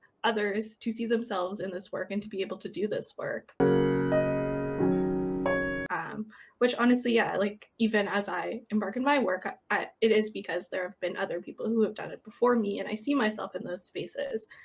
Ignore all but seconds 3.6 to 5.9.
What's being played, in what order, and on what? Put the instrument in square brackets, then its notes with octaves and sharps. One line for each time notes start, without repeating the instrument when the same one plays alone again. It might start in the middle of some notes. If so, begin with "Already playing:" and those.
Already playing: [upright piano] C#3 F#3 A#3 C#4 F#5
D#5
D#3 F#3 C#4
C#5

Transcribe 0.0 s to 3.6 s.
others to see themselves in this work and to be able to do this work.